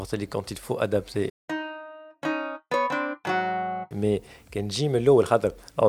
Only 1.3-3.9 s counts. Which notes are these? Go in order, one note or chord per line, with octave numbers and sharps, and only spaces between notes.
D#4
C#4 D#4
B3 C#5
C4 D4
G#2 F#3 F#4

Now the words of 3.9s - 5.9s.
مي كان تجي من الاول خاطر